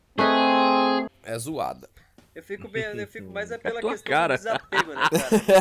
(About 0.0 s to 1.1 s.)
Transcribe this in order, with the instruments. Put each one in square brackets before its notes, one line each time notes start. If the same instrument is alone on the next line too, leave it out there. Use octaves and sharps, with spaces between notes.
[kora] A3 B4 D#5 [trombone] C4 [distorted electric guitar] G#4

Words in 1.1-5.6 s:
É zoada. Eu fico bem, eu fico mais é pela tua questão cara. do desapego, né, cara?